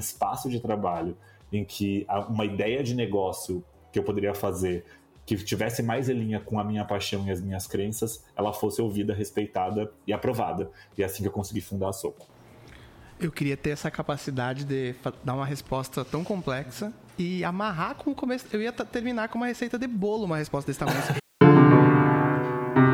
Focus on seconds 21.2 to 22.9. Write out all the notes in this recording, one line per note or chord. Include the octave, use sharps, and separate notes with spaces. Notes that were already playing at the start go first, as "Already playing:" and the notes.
D3 F3
C3
B2
C3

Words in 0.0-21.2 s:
espaço de trabalho em que uma ideia de negócio que eu poderia fazer que tivesse mais em linha com a minha paixão e as minhas crenças, ela fosse ouvida, respeitada e aprovada. E é assim que eu consegui fundar a Soco. Eu queria ter essa capacidade de dar uma resposta tão complexa e amarrar com o começo. Eu ia terminar com uma receita de bolo, uma resposta desse tamanho.